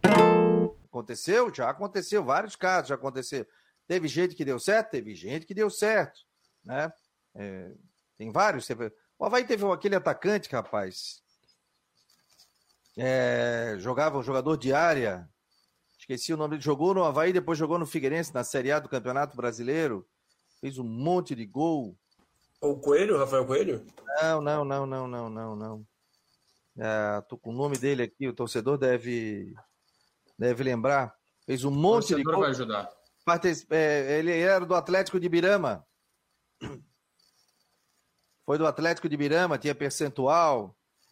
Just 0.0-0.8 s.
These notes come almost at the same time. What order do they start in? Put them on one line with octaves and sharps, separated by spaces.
F#3 G#3 A#3 F3 A4